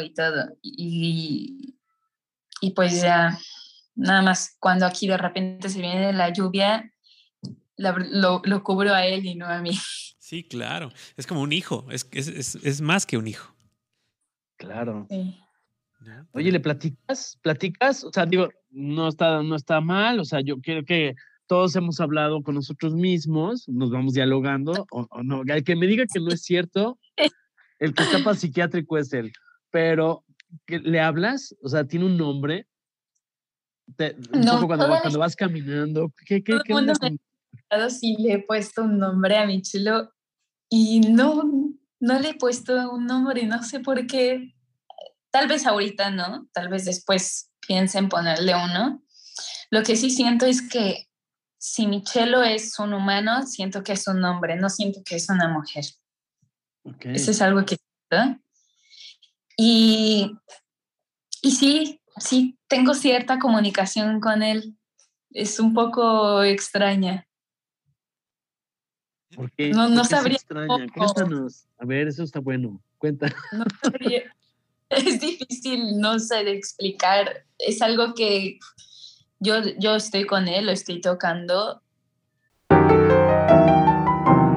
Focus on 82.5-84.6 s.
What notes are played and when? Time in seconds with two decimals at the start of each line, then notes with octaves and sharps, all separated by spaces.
82.70 F#2 D#3 F#3 G4
82.89 A4
83.10 C5
83.29 D#5
83.48 E2 D#3 F#3 E5
83.68 G5
83.87 A5
84.07 B5
84.26 E2 C3 D#3 F#3 C6